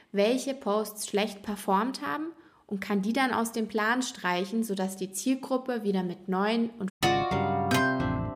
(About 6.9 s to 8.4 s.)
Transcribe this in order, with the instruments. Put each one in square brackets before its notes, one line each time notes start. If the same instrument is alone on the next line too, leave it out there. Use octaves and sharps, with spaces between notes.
[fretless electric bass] G#1 C#3 G#3 [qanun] F4 D#5 [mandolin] F#4 D5
[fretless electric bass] G2 C#3 F#3 [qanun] G3 A#4 F5
[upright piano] C3 [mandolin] C6 G6
[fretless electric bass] A1 F2 [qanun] C4 D4 E5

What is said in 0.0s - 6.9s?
welche Posts schlecht performt haben und kann die dann aus dem Plan streichen, sodass die Zielgruppe wieder mit neuen und